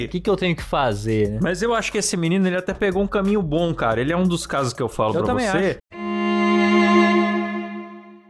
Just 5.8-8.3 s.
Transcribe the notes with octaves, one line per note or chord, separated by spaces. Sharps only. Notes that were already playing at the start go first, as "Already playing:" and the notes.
G#3 F4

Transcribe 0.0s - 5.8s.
O que, que eu tenho que fazer, né? Mas eu acho que esse menino, ele até pegou um caminho bom, cara. Ele é um dos casos que eu falo Eu pra você, acho.